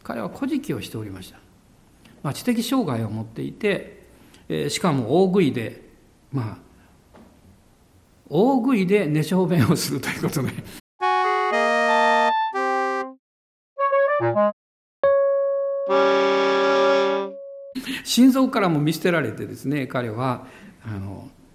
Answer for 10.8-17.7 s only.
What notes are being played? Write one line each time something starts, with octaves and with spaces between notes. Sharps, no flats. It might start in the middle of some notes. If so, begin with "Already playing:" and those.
F#4 G#5
G#4
A#3 D#5
A5
C4 G4
C#5
C#5
D5
A#2
G#3
C#5
G3 C#4